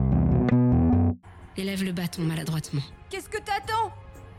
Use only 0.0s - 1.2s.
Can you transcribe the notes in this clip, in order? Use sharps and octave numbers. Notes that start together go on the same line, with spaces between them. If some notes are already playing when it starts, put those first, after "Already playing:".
Already playing: C2
E2
B2
B2 B3
E2
F#2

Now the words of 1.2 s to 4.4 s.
et lève le bâton maladroitement. Qu'est-ce que t'attends?